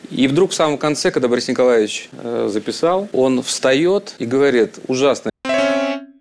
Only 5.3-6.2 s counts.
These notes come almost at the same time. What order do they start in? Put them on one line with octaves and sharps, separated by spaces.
C4 E5 C#5 C#4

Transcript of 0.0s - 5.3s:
И вдруг в самом конце, когда Борис Николаевич э, записал, он встает и говорит, ужасно